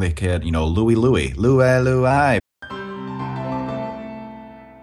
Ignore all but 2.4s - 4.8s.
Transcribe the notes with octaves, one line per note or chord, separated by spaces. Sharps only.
G6
G3 C6 E6
C3
A5
C2 G5 C6
E5 A5
C4
A5 D6
A3 E5 A5